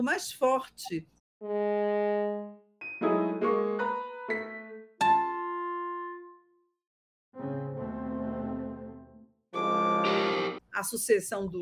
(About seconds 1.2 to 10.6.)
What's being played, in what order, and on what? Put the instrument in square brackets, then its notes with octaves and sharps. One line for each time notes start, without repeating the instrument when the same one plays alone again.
[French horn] G#3
[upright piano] D#7
F#3 G#3 A3 D#4 E4 G#4
G#3 A#3 C#6
B4 A#5 F#6
A3 B6
[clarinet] F4 [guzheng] A5
[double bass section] A2 C#3 C4
D#2 B2 A3 C4
[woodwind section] C2 C#3 G#3 [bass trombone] F3 [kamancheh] D6
[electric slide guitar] G4 A#4 C5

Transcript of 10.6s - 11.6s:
a sucessão do